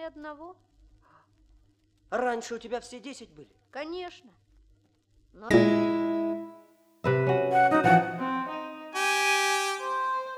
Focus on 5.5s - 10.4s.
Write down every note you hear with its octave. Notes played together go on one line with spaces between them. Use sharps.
A#2 G#3 E4 A#6
C3 B4 E5
C#4 F#4
F#5
D#4 F#4 D#5
E3 F3 F#4 F#5
C4
D#4
G4 G#5
C5